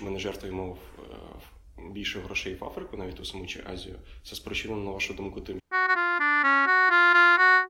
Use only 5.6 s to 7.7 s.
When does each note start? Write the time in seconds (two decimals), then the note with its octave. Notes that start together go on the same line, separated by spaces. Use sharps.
5.73 F#4
5.88 F#4
5.96 F4
6.20 D4
6.44 C#4
6.67 F#4
6.91 F4
7.14 F4
7.38 F#4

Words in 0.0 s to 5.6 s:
ми не жертвуємо в, в більше грошей в Африку, навіть у саму чи Азію, це спричинено, на вашу думку, тим,